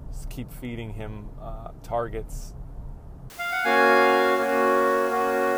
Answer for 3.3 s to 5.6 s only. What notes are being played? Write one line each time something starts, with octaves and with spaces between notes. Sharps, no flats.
F5
F#5
A#3 C#4 F#4 F5 G#5
A#3 C#4 F#4
A#3 C#4 F#4